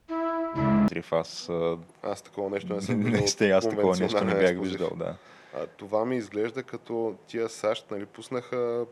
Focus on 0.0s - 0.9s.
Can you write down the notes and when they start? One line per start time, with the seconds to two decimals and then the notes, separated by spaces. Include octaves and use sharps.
0.09 E4
0.55 D2 C#3 G#3 D4 E4